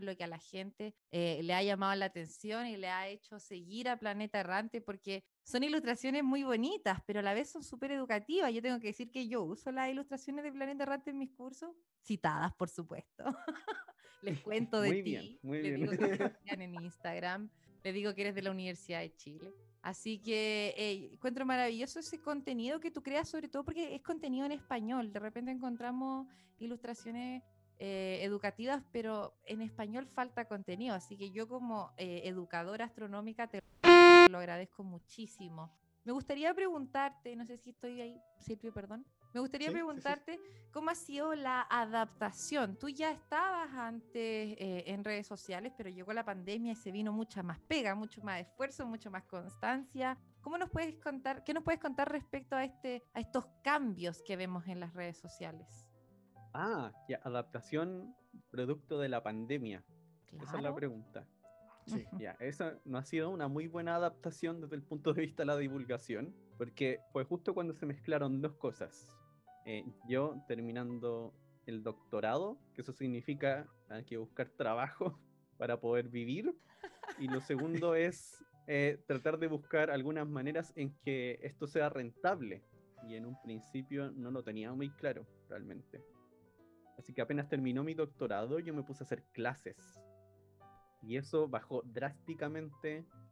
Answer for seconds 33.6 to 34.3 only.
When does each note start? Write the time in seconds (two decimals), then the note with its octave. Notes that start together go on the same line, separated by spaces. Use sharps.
33.85 F4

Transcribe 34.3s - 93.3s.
lo agradezco muchísimo. Me gustaría preguntarte, no sé si estoy ahí, Silvio, perdón. Me gustaría preguntarte cómo ha sido la adaptación. Tú ya estabas antes eh, en redes sociales, pero llegó la pandemia y se vino mucha más pega, mucho más esfuerzo, mucho más constancia. ¿Cómo nos puedes contar, qué nos puedes contar respecto a, este, a estos cambios que vemos en las redes sociales? Ah, ya, adaptación producto de la pandemia. Esa es la pregunta. Sí. Ya, esa no ha sido una muy buena adaptación desde el punto de vista de la divulgación, porque fue justo cuando se mezclaron dos cosas. Eh, yo terminando el doctorado, que eso significa hay que buscar trabajo para poder vivir, y lo segundo es eh, tratar de buscar algunas maneras en que esto sea rentable, y en un principio no lo tenía muy claro realmente. Así que apenas terminó mi doctorado, yo me puse a hacer clases. Y eso bajó drásticamente